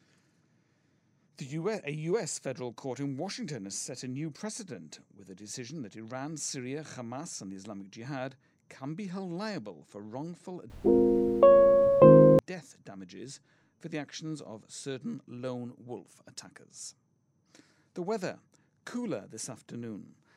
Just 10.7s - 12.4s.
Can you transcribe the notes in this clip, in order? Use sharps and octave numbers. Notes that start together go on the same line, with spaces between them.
G#3 C4 F4 A#4
C#5
D#3 G#3 C4 F4 A#4 C5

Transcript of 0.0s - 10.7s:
US, a US federal court in Washington has set a new precedent with a decision that Iran, Syria, Hamas, and the Islamic Jihad can be held liable for wrongful